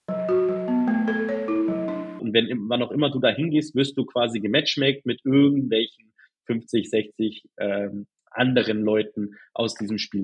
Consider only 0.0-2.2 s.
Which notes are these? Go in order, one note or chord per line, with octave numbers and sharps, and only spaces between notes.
F#3
F#4
F#3
B3
A3
A4
C#5
E4
F#3
D4